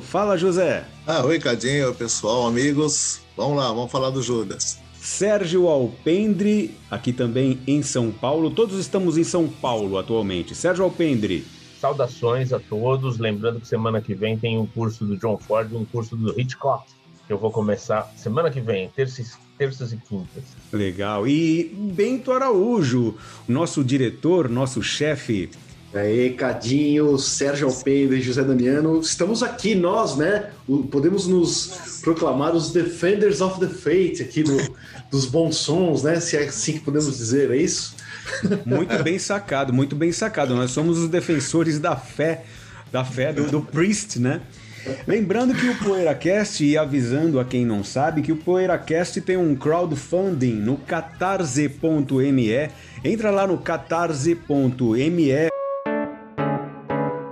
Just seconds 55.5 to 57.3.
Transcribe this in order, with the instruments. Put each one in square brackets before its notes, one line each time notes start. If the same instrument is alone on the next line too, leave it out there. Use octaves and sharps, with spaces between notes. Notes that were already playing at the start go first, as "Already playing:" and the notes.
Already playing: [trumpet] C#5
[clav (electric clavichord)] A3 D4 A4
D3 A3 C#4 G#4
[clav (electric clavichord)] D3 A3 C#4 G#4 [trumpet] B4